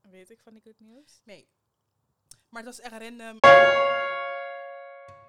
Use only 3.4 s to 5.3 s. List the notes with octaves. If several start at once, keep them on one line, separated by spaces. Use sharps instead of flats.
C#5 F5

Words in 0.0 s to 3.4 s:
Weet ik van die good news? Nee. Maar het was echt random.